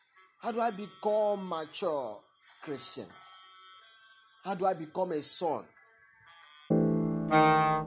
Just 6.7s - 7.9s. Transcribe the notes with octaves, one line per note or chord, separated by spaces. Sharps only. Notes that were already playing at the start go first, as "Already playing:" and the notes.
Already playing: E3 A3 D4 G4 C5
D#3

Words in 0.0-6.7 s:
How do I become mature Christian? How do I become a son?